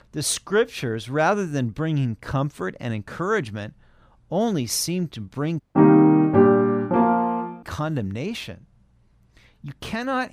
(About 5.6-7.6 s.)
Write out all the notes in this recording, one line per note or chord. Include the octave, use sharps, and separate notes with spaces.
C3 D#3 G3 A#3 D#4
A#2 G3 D4 G4
F3 A#3 F4